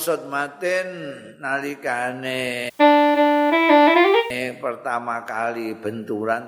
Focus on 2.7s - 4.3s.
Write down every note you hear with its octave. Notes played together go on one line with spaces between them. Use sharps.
D4
D4
E4
D4
E4
F4
G4
A#4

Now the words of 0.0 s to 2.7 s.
sadamatin nalikane